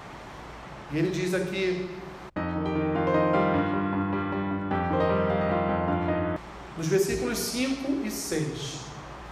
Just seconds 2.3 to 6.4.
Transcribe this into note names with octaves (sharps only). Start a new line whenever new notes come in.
F2 D#4 D#5
D#3
G4 G5
D#3
F2 F4 F5
C5
D#3 D#4 D#5
G3 F4 F5
G2
G3
G2
G3
G3
G2
F2 G4 G5
D#3 C5
D#4 D#5
G3
G3 F5
D#5
G3 F4 F5
F2
G2 F4 F5
G2 D#4 D#5